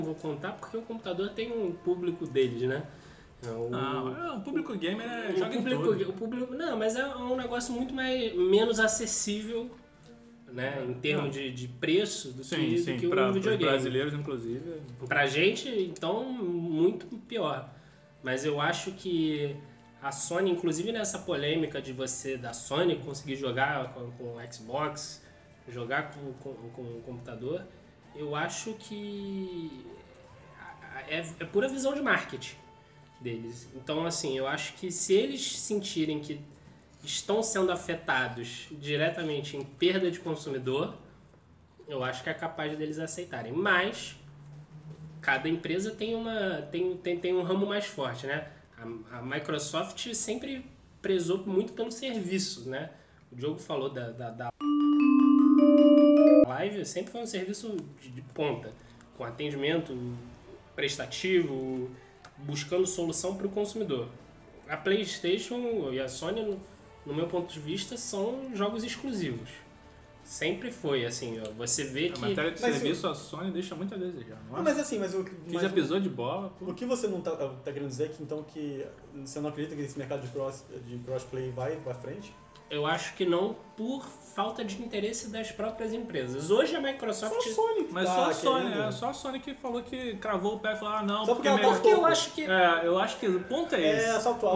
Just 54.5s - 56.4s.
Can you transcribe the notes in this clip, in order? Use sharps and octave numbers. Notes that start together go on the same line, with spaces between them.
D4
D4
D4
C4
D4
D#4
D4 D5
D4 D5
D4 D5
D#4 D#5
C5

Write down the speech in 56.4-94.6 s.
live, sempre foi um serviço de, de ponta, com atendimento prestativo, buscando solução para o consumidor. A PlayStation e a Sony, no, meu ponto de vista, são jogos exclusivos. Sempre foi, assim, ó, você vê A que... matéria de Mas serviço, a Sony deixa muito a desejar. Não, Nossa, mas assim, mas o que já pisou de bola. pô. O que você não tá, tá querendo dizer é que então que você não acredita que esse mercado de, cross, de crossplay vai pra frente? Eu acho que não por falta de interesse das próprias empresas. Hoje a Microsoft. Só a Sony que Mas tá só a Sony, querendo. é só a Sony que falou que cravou o pé e falou, ah não, Só porque é tá Porque eu acho que. É, eu acho que o ponto é É, esse. salto alto.